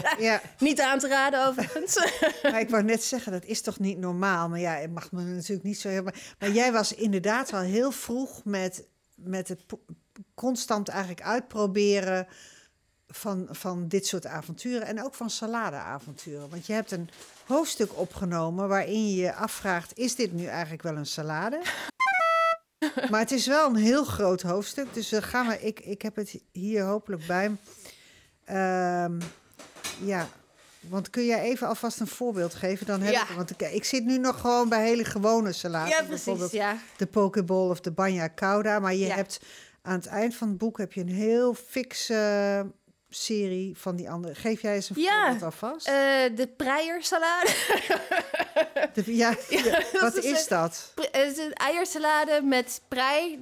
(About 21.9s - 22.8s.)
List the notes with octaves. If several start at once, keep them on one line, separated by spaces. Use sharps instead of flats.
C6
G5
F#5
E5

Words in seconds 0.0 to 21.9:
ja. Niet aan te raden overigens. maar ik wou net zeggen, dat is toch niet normaal. Maar ja, het mag me natuurlijk niet zo helemaal. Maar jij was inderdaad al heel vroeg met, met het constant eigenlijk uitproberen van, van dit soort avonturen en ook van saladeavonturen. Want je hebt een hoofdstuk opgenomen waarin je je afvraagt: is dit nu eigenlijk wel een salade?